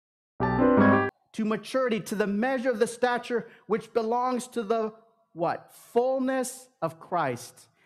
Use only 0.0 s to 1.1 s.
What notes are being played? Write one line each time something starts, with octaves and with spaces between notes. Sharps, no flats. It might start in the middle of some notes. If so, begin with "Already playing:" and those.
B1 G4 A5
C4 D4 F4 B4
G#2 G3 C4 C#6 G#6
G4